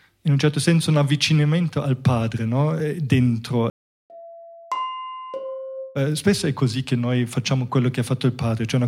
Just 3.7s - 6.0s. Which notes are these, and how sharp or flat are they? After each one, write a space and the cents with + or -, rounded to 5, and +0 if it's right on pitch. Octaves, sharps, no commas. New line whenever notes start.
E5 +35
C6 -25
C5 +20